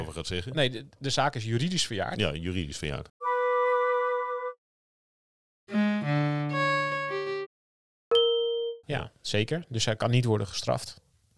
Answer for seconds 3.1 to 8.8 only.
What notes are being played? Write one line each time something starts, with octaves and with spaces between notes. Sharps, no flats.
B4 D6
G#3
D3
C#5
G4
A#4 G7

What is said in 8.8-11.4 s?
Ja, zeker. Dus hij kan niet worden gestraft.